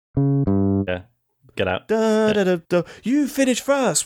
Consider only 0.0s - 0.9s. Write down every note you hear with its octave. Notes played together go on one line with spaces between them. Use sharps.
C#3
G2